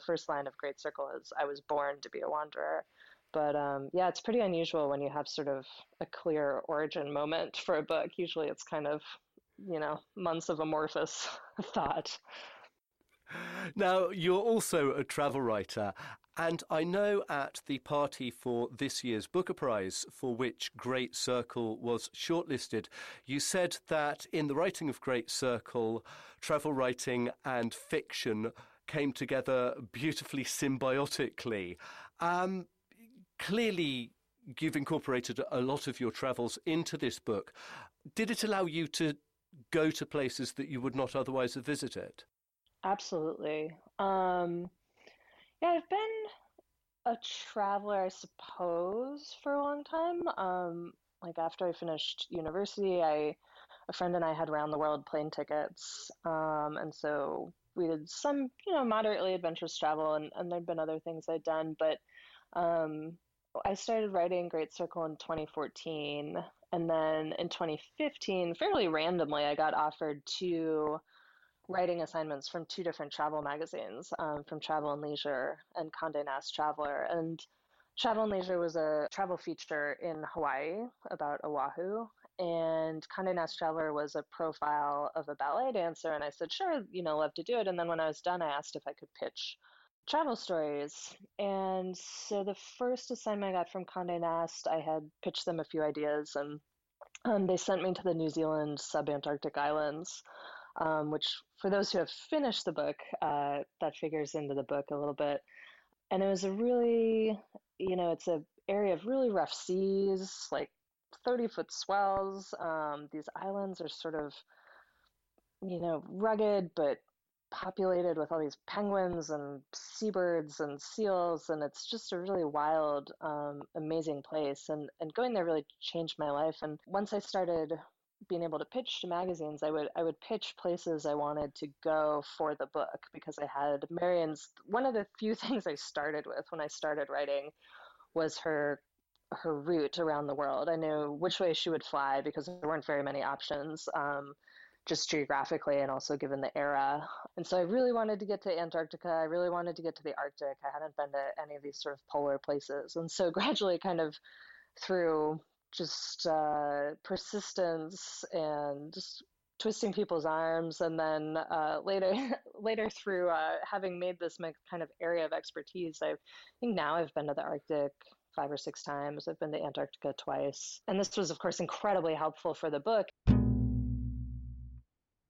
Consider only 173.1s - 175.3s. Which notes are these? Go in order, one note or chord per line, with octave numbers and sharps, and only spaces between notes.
B1 A#2 G#3 B3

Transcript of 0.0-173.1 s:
first line of Great Circle is I was born to be a wanderer. But um, yeah, it's pretty unusual when you have sort of a clear origin moment for a book. Usually it's kind of, you know, months of amorphous thought. Now, you're also a travel writer, and I know at the party for this year's Booker Prize, for which Great Circle was shortlisted, you said that in the writing of Great Circle, travel writing and fiction came together beautifully symbiotically. Um, clearly you've incorporated a lot of your travels into this book. Did it allow you to go to places that you would not otherwise have visited? Absolutely. Um, yeah, I've been a traveler, I suppose, for a long time. Um, like after I finished university, I a friend and I had round the world plane tickets, um, and so we did some, you know, moderately adventurous travel, and, and there'd been other things I'd done, but um, I started writing Great Circle in 2014. And then in 2015, fairly randomly, I got offered two writing assignments from two different travel magazines, um, from Travel and Leisure and Condé Nast Traveler. And Travel and Leisure was a travel feature in Hawaii about Oahu. And Condé Nast Traveler was a profile of a ballet dancer. And I said, sure, you know, love to do it. And then when I was done, I asked if I could pitch travel stories. And so the first assignment I got from Condé Nast, I had pitched them a few ideas, and um, they sent me to the New Zealand subantarctic islands, um, which, for those who have finished the book, uh, that figures into the book a little bit. And it was a really, you know, it's a area of really rough seas, like 30 foot swells. Um, these islands are sort of, you know, rugged but populated with all these penguins and seabirds and seals and it's just a really wild um, amazing place and, and going there really changed my life and once i started being able to pitch to magazines i would i would pitch places i wanted to go for the book because i had marian's one of the few things i started with when i started writing was her her route around the world. I knew which way she would fly because there weren't very many options um, just geographically and also given the era. And so I really wanted to get to Antarctica. I really wanted to get to the Arctic. I hadn't been to any of these sort of polar places. And so gradually, kind of through just uh, persistence and just twisting people's arms, and then uh, later, later through uh, having made this my kind of area of expertise, I think now I've been to the Arctic five or six times. I've been to Antarctica twice. And this was, of course, incredibly helpful for the book.